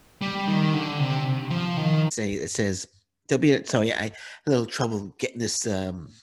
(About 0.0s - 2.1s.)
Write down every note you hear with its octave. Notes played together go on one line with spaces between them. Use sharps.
G3
D#3
D3
C3
F3
D#3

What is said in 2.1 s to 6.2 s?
say it says there'll be a, sorry I had a little trouble getting this um,